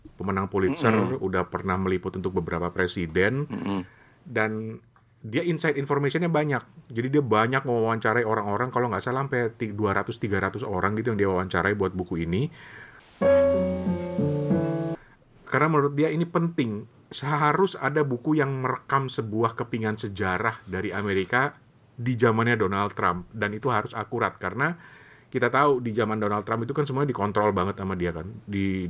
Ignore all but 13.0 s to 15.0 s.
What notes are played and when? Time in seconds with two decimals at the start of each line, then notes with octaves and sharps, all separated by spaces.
13.21 F2 C#5
13.54 F#3
13.86 F3
14.18 D3
14.50 E3